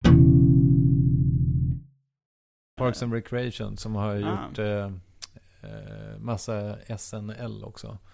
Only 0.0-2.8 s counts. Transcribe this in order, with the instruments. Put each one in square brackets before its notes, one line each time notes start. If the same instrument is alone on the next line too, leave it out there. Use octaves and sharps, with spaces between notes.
[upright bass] E1 C#3